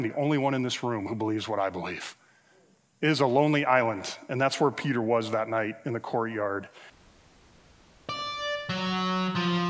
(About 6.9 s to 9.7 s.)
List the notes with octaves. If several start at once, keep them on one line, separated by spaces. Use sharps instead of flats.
D5
F#3
F3